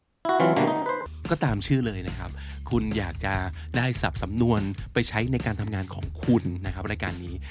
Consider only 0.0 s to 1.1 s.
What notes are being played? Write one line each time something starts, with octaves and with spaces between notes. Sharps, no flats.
E4 F#4
E3 F#3 C4 F4
B2 D3 G3 A3 A#3
D#4
B4 C5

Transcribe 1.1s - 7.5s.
ก็ตามชื่อเลยนะครับคุณอยากจะได้สับสำนวนไปใช้ในการทำงานของคุณนะครับ รายการนี้